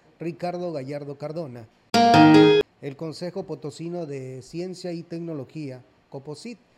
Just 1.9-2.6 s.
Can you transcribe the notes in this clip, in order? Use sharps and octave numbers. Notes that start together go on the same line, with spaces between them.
A#3
D#3
G#4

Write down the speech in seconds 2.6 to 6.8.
el Consejo Potosino de Ciencia y Tecnología, COPOSIT,